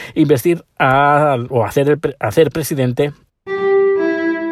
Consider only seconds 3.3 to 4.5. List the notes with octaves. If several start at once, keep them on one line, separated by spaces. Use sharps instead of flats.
G4
E4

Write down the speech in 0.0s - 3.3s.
Investir a, o hacer, hacer presidente